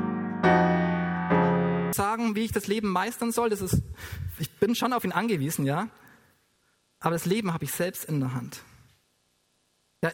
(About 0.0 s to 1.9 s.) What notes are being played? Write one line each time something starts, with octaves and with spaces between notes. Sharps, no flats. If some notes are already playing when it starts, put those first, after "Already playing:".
Already playing: G#2 D#3 F#3 A#3
F2 F3 D#4 F#4
F2 C#3 F3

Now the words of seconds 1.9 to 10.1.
sagen, wie ich das Leben meistern soll. Das ist, ich bin schon auf ihn angewiesen, ja. Aber das Leben habe ich selbst in der Hand. Ja,